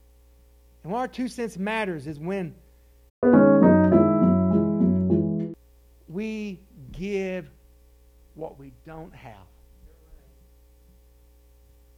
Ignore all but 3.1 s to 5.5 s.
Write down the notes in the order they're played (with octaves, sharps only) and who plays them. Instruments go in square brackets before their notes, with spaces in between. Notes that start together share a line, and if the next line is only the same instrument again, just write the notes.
[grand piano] B3
D#3 G#3 C#4
F#2 D#4
D#3 G#3 E4
F#2
E3 G#3
F#2
E3 G#3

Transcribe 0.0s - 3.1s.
And what our two cents matters is when